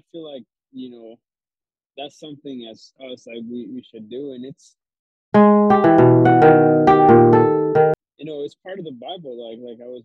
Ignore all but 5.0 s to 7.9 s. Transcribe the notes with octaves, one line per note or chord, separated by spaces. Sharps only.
G#3
G4
E3
B2
F#5
D#3
G4
A#2
A4
D#3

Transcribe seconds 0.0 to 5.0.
feel like, you know, that's something as us like we, we should do. And it's